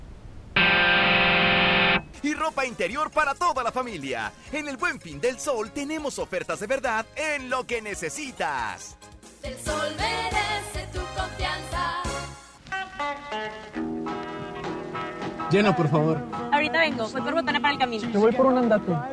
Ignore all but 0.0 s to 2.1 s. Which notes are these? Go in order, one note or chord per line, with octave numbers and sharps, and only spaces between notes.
F3 G3